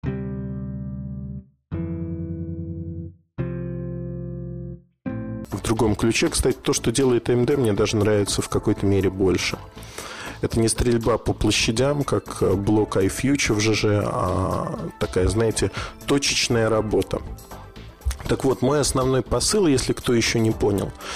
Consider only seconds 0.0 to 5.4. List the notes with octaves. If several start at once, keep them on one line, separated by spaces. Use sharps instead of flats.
D2 C3 G3
G1 F2 E3
C2 C3 F3
A#1 A2 G3 C4